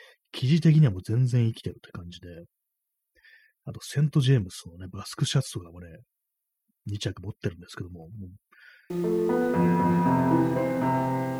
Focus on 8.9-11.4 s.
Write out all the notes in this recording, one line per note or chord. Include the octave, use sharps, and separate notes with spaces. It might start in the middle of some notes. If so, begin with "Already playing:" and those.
Already playing: F3
A3
B3
F2
F2
C3
E3
C4
C3